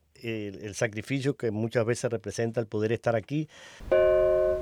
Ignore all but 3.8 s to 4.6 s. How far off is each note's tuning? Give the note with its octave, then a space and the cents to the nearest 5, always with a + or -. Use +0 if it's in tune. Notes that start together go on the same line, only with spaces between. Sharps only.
F#4 +0 C5 +35 D#5 +0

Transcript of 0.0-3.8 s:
el, sacrificio que muchas veces representa el poder estar aquí,